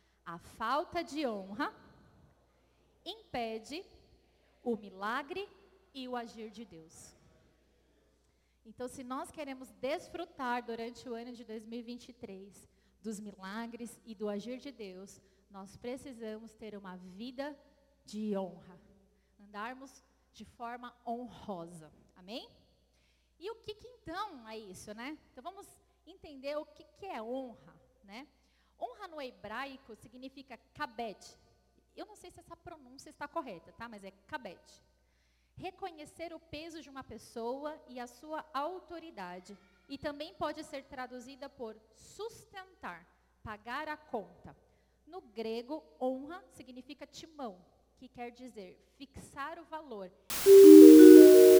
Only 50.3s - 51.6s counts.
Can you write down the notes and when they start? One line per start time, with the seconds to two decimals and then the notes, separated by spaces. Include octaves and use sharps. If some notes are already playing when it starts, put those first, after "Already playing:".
50.46 G4
50.64 D#4
50.81 A#4
50.99 F#4
51.17 D#5
51.34 A#4